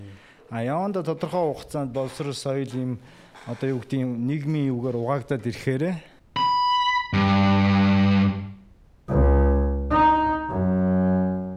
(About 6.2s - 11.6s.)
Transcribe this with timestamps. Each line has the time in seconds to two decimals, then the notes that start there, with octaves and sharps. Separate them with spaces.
6.37 B5
7.13 G2
9.09 C#2
9.90 D#4
10.49 F#2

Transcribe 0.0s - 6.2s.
А яванда тодорхой хугацаанд боловсрол соёл юм одоо юу гэдэг юм нийгмийн юугаар угаагдаад ирэхээр